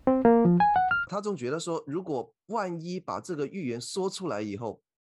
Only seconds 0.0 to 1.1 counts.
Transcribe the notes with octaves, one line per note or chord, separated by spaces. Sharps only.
C4
A#3
F3
G#5
F#5
F6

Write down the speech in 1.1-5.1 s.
他总觉得说，如果万一把这个预言说出来以后，